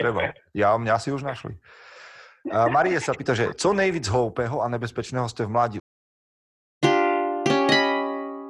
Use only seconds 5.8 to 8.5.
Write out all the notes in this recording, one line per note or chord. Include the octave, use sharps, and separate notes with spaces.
D4 F4 G4
C#4 G4
D#5 B5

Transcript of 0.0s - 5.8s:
treba. Ja, mňa si už našli. A Marie sa pýta, že co nejvíc hloupého a nebezpečného ste v mládí